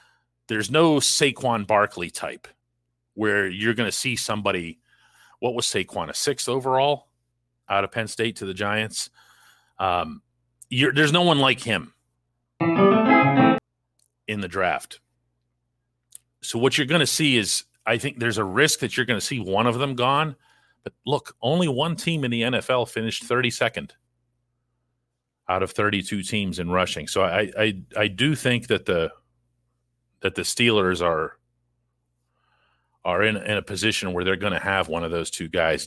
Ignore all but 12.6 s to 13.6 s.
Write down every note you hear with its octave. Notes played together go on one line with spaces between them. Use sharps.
E3
G3 B3
A3
C4 E4 G#4
C#3
E3 A3 C4